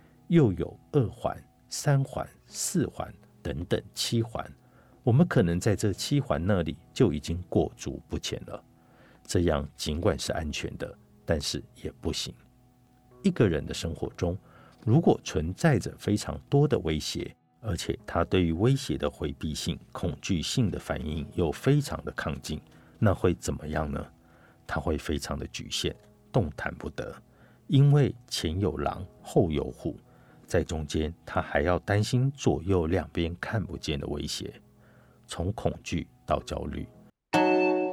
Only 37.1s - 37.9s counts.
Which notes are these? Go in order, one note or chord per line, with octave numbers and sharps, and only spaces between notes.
F#3 D#4 F#4 A5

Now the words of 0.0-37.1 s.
又有二环、三环、四环等等七环，我们可能在这七环那里就已经过足不前了。这样尽管是安全的，但是也不行。一个人的生活中，如果存在着非常多的威胁，而且他对于威胁的回避性、恐惧性的反应又非常的亢进，那会怎么样呢？他会非常的局限，动弹不得，因为前有狼，后有虎，在中间他还要担心左右两边看不见的威胁，从恐惧到焦虑。